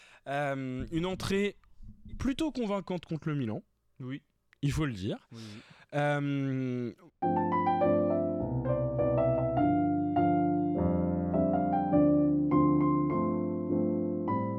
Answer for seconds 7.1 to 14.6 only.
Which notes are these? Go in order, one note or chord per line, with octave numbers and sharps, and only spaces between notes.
G2 F3 A3 C4 G5
A5
B5
G5
G2 F3 A3 C4 D5
E5
C2 B2 B3
C5
D5
C2 B2 B3 D5
E5
E5
G2 D3 F3 F5
G2 D3 F3 F5
F2 D3 G3 C4
F2 D3 G3 C4 E5
F5
G5
D2 D3 F3 C4 D5
D2 D3 F3 C4 C6
C6
G2 F3 A3 C4 C6
G2 F3 A3 C4
A2 G3 C4 B5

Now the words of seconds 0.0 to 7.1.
Euh, une entrée plutôt convaincante contre le Milan. Oui. il faut le dire. Euh,